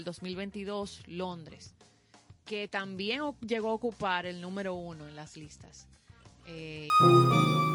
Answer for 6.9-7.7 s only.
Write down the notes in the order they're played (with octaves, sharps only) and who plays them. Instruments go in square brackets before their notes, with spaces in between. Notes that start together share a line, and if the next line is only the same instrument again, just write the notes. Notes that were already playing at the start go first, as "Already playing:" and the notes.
Already playing: [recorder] D#6
[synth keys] C3 E3 G#3 C4 F4
[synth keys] D#3 F#3 A#3 [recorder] D6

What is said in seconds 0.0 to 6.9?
el 2022 Londres, que también llegó a ocupar el número uno en las listas. Eh,